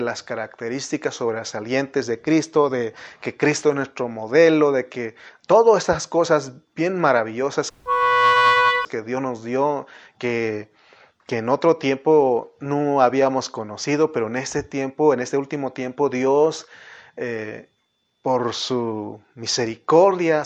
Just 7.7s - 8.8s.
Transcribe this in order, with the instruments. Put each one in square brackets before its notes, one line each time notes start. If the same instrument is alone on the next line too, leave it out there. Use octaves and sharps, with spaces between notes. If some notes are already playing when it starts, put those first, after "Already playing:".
[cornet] B4 [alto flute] C#6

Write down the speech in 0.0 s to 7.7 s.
las características sobresalientes de Cristo, de que Cristo es nuestro modelo, de que todas esas cosas bien maravillosas